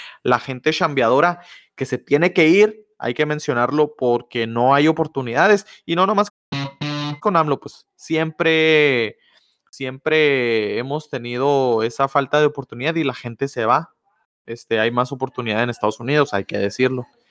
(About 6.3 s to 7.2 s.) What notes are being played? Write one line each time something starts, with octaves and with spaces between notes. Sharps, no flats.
C#3
D3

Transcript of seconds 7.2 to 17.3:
con AMLO, pues siempre, siempre hemos tenido esa falta de oportunidad y la gente se va. Este, hay más oportunidad en Estados Unidos, hay que decirlo.